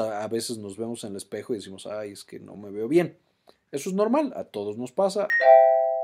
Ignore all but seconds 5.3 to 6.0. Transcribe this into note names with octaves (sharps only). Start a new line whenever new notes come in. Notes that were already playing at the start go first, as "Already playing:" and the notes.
Already playing: A#6
C5 E5 G5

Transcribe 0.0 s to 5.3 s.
a, veces nos vemos en el espejo y decimos, ay, es que no me veo bien. Eso es normal, a todos nos pasa,